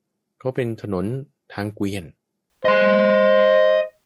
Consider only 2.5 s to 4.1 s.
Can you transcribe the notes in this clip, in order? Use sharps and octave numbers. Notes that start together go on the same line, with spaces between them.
C5 D#5 C6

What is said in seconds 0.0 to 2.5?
เขาเป็นถนนทางเกวียน